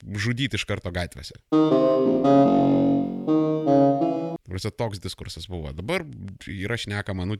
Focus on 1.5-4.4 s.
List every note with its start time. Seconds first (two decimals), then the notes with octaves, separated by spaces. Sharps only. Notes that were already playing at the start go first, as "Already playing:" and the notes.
1.52 D#3
1.71 C3
2.05 A#1
2.24 C#3
2.45 F#1
3.28 D#3
3.66 C#3
4.01 E3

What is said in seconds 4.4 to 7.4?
Prasa, toks diskursas buvo. Dabar yra šnekama, nu,